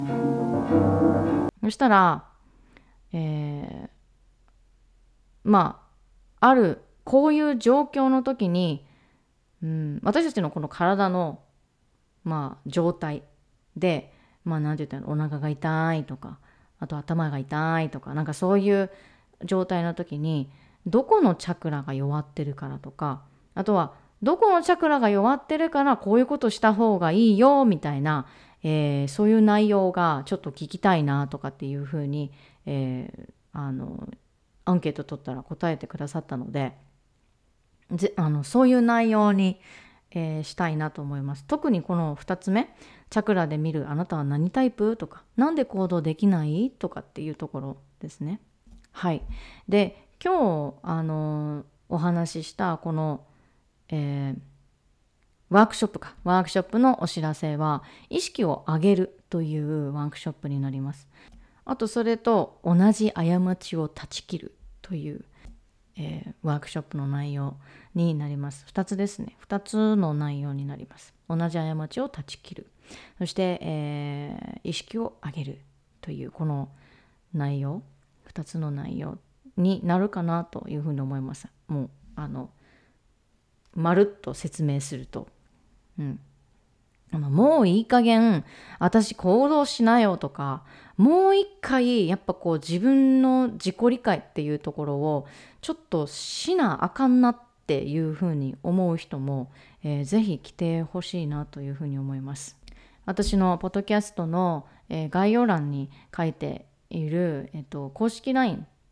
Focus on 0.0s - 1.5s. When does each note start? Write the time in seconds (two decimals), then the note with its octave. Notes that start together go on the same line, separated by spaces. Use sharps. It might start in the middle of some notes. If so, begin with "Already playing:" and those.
Already playing: C#3
0.08 F3 A#3
0.23 C#3
0.38 F3 A#3
0.53 A1
0.68 G2 E3 A#3
0.84 A1
0.98 G2 E3 A#3
1.13 A1
1.28 D3 F3